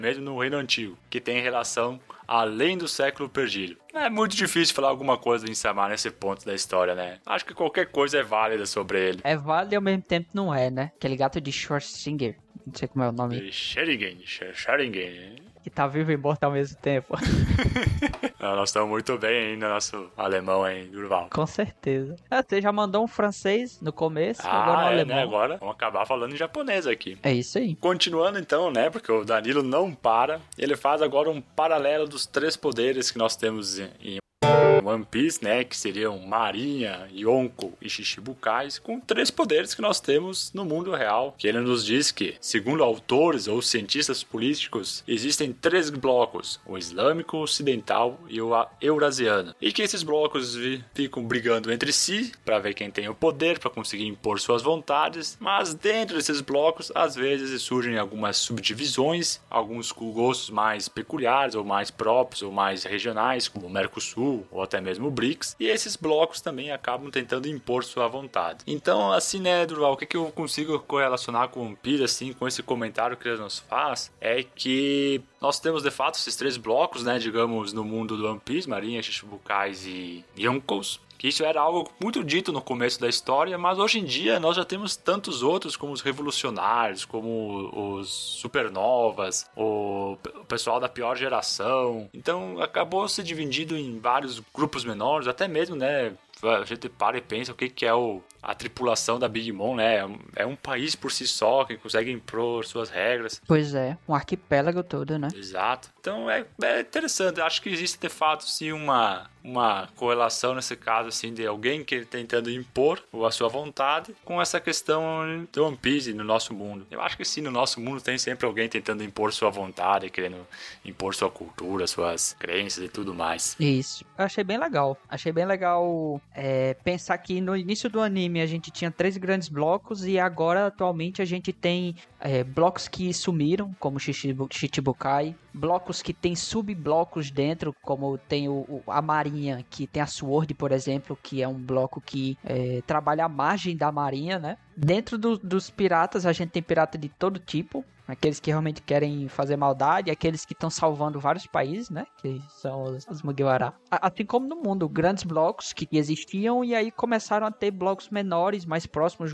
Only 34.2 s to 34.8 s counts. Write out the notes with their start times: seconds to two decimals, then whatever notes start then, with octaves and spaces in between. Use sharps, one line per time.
34.42 D3 D4 A4
34.52 A#4
34.62 G4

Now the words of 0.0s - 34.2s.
mesmo no reino antigo, que tem relação além do século perdido. É muito difícil falar alguma coisa do Isamar nesse ponto da história, né? Acho que qualquer coisa é válida sobre ele. É válido e ao mesmo tempo não é, né? Aquele gato de Schwarzenegger. Não sei como é o nome. Scheringen, Scheringen. Que tá vivo e morto ao mesmo tempo. Ah, Nós estamos muito bem ainda, nosso alemão aí, Durval. Com certeza. Ah, Você já mandou um francês no começo, agora um Ah, é, alemão. né? Agora vamos acabar falando em japonês aqui. É isso aí. Continuando então, né? Porque o Danilo não para. Ele faz agora um paralelo dos três poderes que nós temos em- em